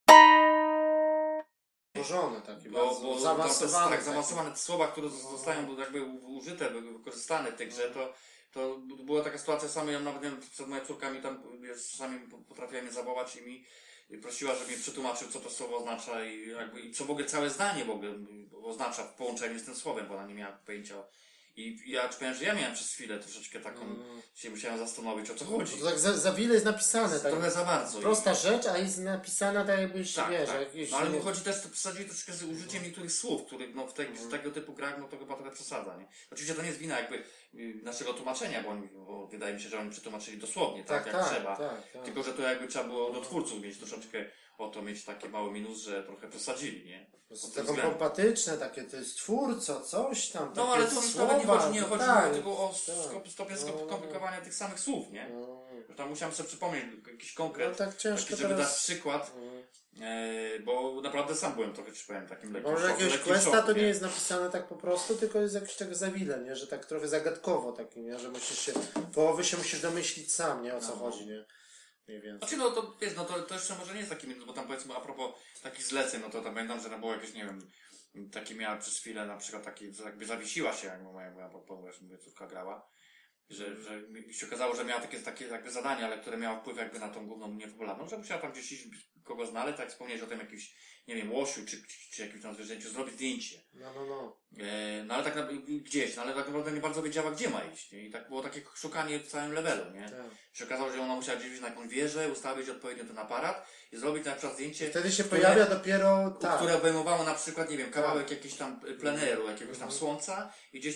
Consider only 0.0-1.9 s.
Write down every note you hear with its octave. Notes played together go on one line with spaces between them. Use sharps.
D#4 D#5 A#5 B5